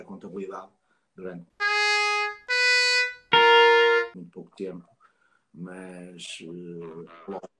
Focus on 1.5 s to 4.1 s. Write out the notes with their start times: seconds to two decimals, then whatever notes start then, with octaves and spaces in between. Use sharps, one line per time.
1.62 G#4
2.50 B4
3.33 F4 A#4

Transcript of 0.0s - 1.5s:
contabilidade durante